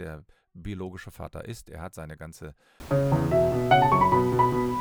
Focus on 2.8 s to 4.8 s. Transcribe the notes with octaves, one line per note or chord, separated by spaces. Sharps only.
C#3
E2
B2 E5
B2
C#3 F#5
A5
F#2 C#6
B5
B2 B5
B2
B5
B2